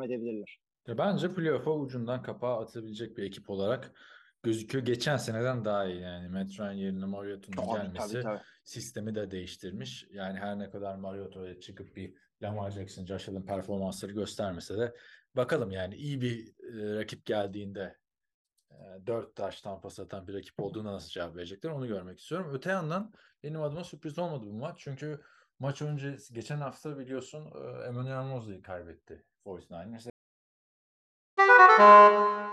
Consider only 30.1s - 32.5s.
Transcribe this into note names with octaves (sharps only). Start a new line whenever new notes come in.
G4
B4
F#4
A4
G#3